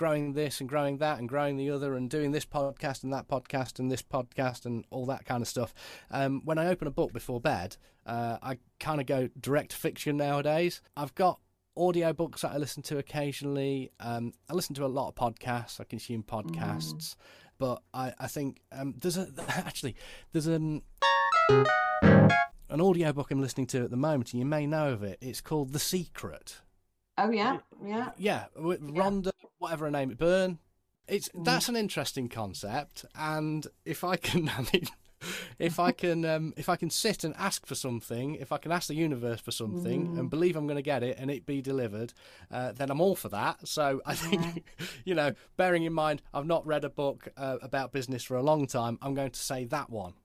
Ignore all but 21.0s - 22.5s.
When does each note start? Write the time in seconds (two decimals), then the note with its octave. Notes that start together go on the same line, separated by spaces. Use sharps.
21.02 C#5 A#5 A6 A#6
21.32 E5 F5 E6
21.49 C3 G#4
21.65 D#5 F#5
22.02 F#2 A2 D#3 G3 C4 C#4
22.29 F5 G#5 C#6